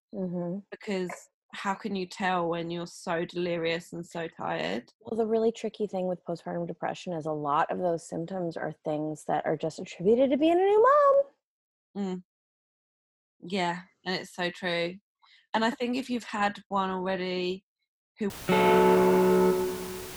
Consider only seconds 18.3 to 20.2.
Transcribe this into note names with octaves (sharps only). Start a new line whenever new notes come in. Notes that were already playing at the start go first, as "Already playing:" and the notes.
F#3 A4